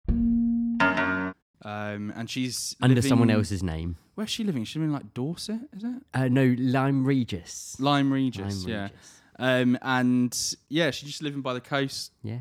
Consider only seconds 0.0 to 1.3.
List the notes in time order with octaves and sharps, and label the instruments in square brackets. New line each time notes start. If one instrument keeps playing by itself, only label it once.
[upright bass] A#3
[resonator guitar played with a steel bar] F#2
F#2